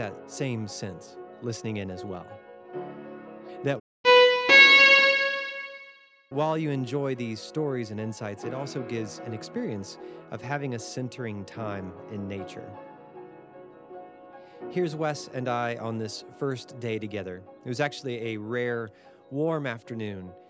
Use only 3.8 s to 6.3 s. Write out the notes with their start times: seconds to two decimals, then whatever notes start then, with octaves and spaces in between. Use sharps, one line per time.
4.05 B4
4.49 C#5